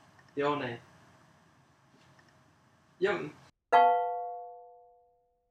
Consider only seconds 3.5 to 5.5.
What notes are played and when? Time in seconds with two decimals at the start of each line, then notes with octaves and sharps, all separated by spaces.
3.72 B4 F5 A5 C#6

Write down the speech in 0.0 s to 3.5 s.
Ja och nej. Jag,